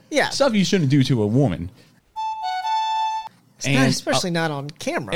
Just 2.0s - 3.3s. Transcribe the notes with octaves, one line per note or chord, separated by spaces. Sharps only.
A5
F#5
A5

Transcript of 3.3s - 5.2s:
It's not- especially uh, not on camera.